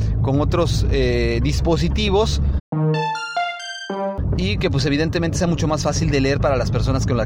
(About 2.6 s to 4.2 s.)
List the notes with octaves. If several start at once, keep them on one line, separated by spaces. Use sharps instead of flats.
D#3
A5
F6
F5
G6
G3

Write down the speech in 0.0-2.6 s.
con otros dispositivos